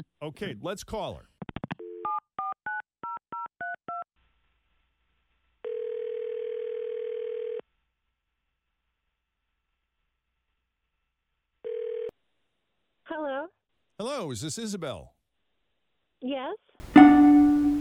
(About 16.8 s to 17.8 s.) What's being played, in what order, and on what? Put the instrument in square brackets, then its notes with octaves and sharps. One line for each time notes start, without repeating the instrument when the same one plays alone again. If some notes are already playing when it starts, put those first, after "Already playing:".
[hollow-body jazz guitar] D4 F#5